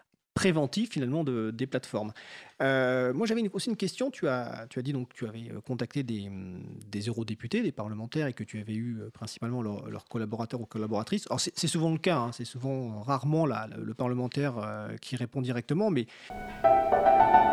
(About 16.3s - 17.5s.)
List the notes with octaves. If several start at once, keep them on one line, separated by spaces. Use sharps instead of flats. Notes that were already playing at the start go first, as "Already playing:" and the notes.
Already playing: F#5
E5 G5
D5 F#5
E5 G5
F#5 A5
F#5 A5